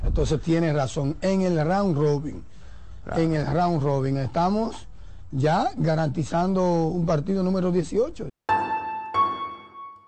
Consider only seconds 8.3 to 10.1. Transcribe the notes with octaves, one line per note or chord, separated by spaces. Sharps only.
A5
C#6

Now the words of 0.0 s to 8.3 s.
Entonces tienes razón. En el round robin. Claro. En el round robin estamos ya garantizando un partido número 18.